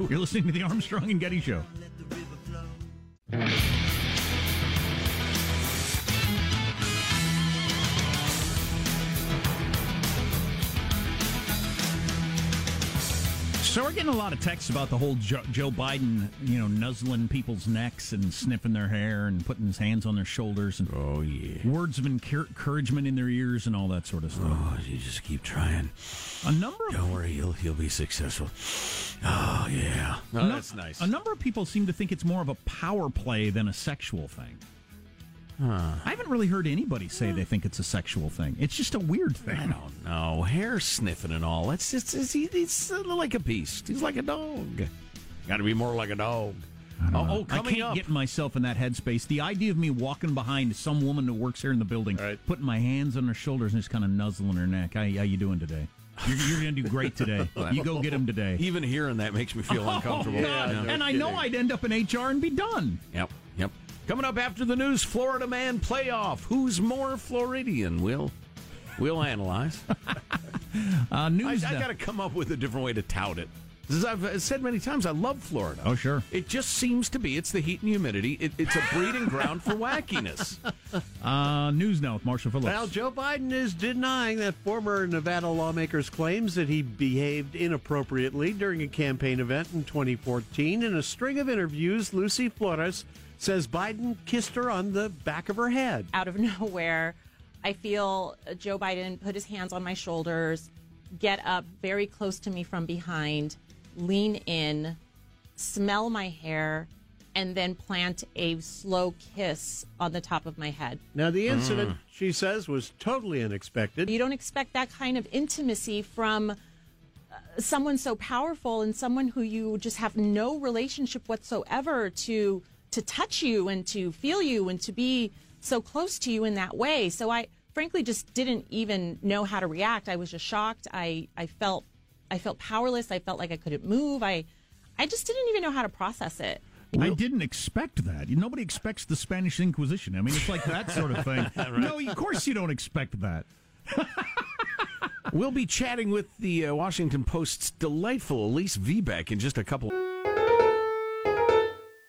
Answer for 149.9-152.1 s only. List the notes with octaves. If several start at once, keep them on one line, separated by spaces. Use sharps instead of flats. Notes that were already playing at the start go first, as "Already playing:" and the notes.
Already playing: F#4
G#4
A4
A#4
A4
G#4
A#4
A4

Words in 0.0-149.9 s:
You're listening to the Armstrong and Getty show. So we're getting a lot of texts about the whole Joe, Joe Biden, you know, nuzzling people's necks and sniffing their hair and putting his hands on their shoulders and oh yeah, words of encouragement in their ears and all that sort of stuff. Oh, you just keep trying. A number of Don't worry, he'll he'll be successful. Oh yeah, a oh, nu- that's nice. A number of people seem to think it's more of a power play than a sexual thing. Huh. I haven't really heard anybody say they think it's a sexual thing. It's just a weird thing. I don't know. Hair sniffing and all. That's just it's, he, he's like a beast. He's like a dog. Got to be more like a dog. Oh, oh, I coming can't up. get myself in that headspace. The idea of me walking behind some woman that works here in the building, putting my hands on her shoulders and just kind of nuzzling her neck. How, how you doing today? You're, you're going to do great today. You go get him today. Even hearing that makes me feel oh, uncomfortable. Oh, God. Yeah. and I know I'd end up in HR and be done. Yep, yep. Coming up after the news, Florida man playoff. Who's more Floridian? We'll we'll analyze. Uh, news. I, I got to come up with a different way to tout it. As I've said many times, I love Florida. Oh, sure. It just seems to be. It's the heat and humidity. It, it's a breeding ground for wackiness. Uh, news now with Marshall Phillips. Well, Joe Biden is denying that former Nevada lawmaker's claims that he behaved inappropriately during a campaign event in 2014. In a string of interviews, Lucy Flores says Biden kissed her on the back of her head. out of nowhere, I feel Joe Biden put his hands on my shoulders, get up very close to me from behind, lean in, smell my hair, and then plant a slow kiss on the top of my head. Now, the incident, she says, was totally unexpected. You don't expect that kind of intimacy from uh, someone so powerful and someone who you just have no relationship whatsoever to to touch you and to feel you and to be so close to you in that way. So I frankly just didn't even know how to react. I was just shocked. I I felt I felt powerless. I felt like I couldn't move. I I just didn't even know how to process it. I didn't expect that. Nobody expects the Spanish Inquisition. I mean, it's like that sort of thing. No, of course you don't expect that. We'll be chatting with the uh, Washington Post's delightful Elise Viebeck in just a couple